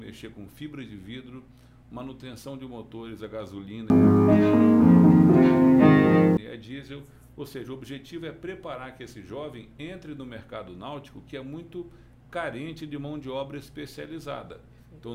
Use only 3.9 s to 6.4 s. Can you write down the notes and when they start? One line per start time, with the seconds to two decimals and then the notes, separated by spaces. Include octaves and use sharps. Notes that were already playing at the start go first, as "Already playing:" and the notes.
Already playing: G#1 F3 G#3
4.03 G#2
4.28 G#3 D#4
4.53 A#3
4.79 F2 F3
5.04 D#3
5.29 C3 F4
5.54 C4
5.80 G#2 D#3
6.05 F3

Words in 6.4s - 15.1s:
e a diesel. Ou seja, o objetivo é preparar que esse jovem entre no mercado náutico, que é muito carente de mão de obra especializada. Então,